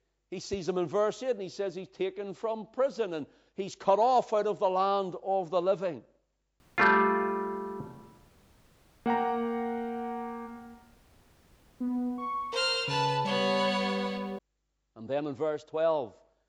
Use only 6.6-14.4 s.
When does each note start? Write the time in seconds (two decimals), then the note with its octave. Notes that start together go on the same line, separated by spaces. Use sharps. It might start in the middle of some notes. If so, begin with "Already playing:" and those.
6.78 G3 A3 F4
9.06 A#3 F#5 G5 A#5
11.80 B3
12.18 C#6
12.53 A#4 C5 F6
12.88 C#3 B4 A5
13.25 G3 B3 C#5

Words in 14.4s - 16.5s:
And then in verse 12,